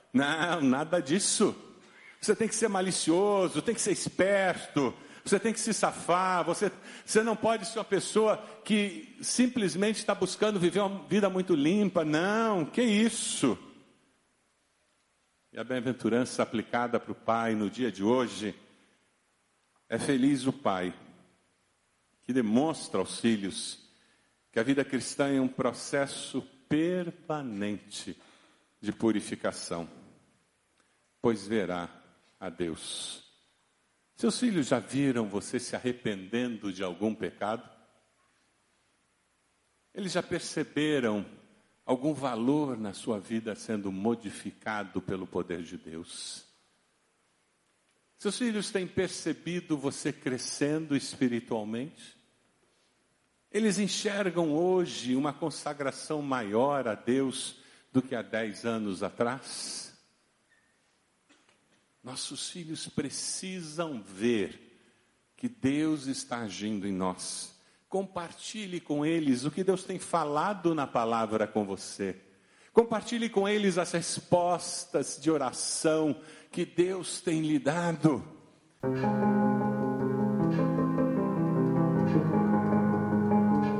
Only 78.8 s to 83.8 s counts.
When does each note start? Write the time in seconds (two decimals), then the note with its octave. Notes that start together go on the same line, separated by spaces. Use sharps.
78.83 C3
79.03 G#3
79.22 G#3
79.42 C3
79.61 G#3
79.81 C3
80.00 C3
80.19 G#3
80.39 E3
80.59 C4
80.78 C4
80.98 C4
81.17 G3
81.37 E3
81.56 C3
81.76 E3
81.95 G#2
82.15 D#3
82.33 G#3
82.53 G#2
82.72 G#3
82.93 G#2
83.11 G#2
83.31 G#3
83.51 D3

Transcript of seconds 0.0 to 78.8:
Não, nada disso. Você tem que ser malicioso, tem que ser esperto, você tem que se safar, você, você não pode ser uma pessoa que simplesmente está buscando viver uma vida muito limpa. Não, que isso? E a bem-aventurança aplicada para o pai no dia de hoje é feliz o pai que demonstra aos filhos que a vida cristã é um processo permanente de purificação, pois verá a Deus. Seus filhos já viram você se arrependendo de algum pecado? Eles já perceberam algum valor na sua vida sendo modificado pelo poder de Deus? Seus filhos têm percebido você crescendo espiritualmente? Eles enxergam hoje uma consagração maior a Deus do que há dez anos atrás? Nossos filhos precisam ver que Deus está agindo em nós. Compartilhe com eles o que Deus tem falado na palavra com você. Compartilhe com eles as respostas de oração que Deus tem lhe dado.